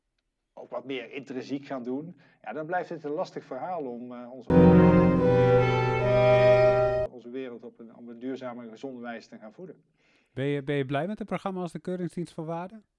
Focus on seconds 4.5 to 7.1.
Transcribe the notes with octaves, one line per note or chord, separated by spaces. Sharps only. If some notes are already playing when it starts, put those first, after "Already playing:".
Already playing: F2 C3 D#3 F#3 B4
C5
B2 G3 B4
A4
B2 G3 D#5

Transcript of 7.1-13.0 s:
onze wereld op een, op een duurzame en gezonde wijze te gaan voeden. Ben je, ben je blij met het programma als de Keuringsdienst van Waarde?